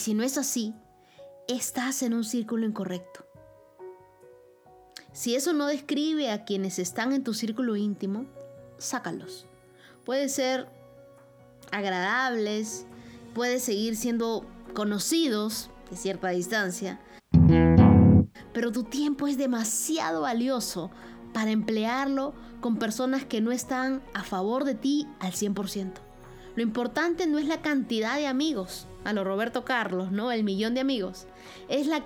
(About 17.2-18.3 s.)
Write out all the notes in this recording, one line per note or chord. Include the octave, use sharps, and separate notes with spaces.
G1 E2
E2 E3
F#1 F2 G#2 B3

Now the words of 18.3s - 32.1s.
pero tu tiempo es demasiado valioso para emplearlo con personas que no están a favor de ti al 100%. Lo importante no es la cantidad de amigos, a lo Roberto Carlos, ¿no? El millón de amigos. Es la